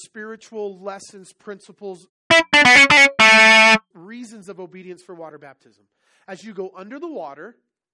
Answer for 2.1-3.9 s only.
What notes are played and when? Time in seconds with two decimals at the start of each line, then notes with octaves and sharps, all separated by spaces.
2.31 E4
2.54 D4
2.65 B3
2.75 C#4
2.91 D4
2.97 C#4
3.20 A3